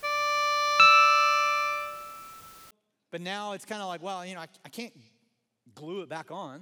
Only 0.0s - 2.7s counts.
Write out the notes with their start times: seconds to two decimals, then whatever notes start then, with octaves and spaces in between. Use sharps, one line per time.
0.04 D5
0.80 E6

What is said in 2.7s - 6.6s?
but now it's kind of like, well, you know, I, I can't glue it back on.